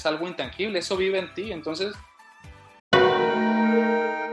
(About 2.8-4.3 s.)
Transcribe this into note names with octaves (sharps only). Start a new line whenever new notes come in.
A3 D#4 F#4 A#4 B4 G5